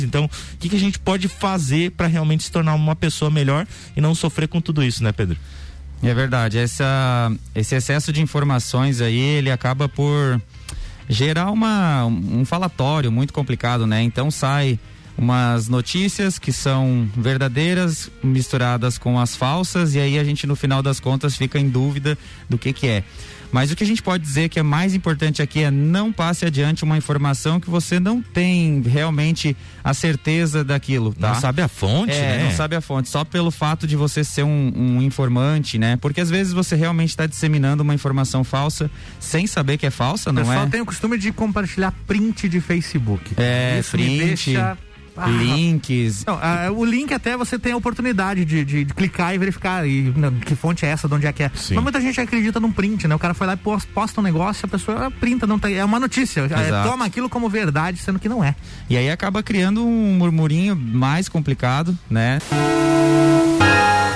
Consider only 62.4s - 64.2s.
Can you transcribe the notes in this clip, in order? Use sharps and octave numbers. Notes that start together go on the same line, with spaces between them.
D3 E4
G2 G#4 C5 G#5 F6 A#6